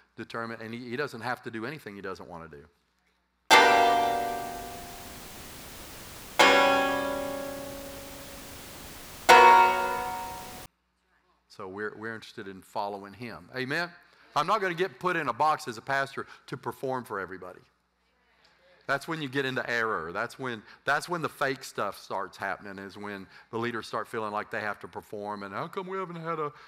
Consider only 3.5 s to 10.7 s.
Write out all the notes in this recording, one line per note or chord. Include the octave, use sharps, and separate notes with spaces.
B2 A#3 D4 G4
B2 G3 C#4
F#3 B3 F#4 A#4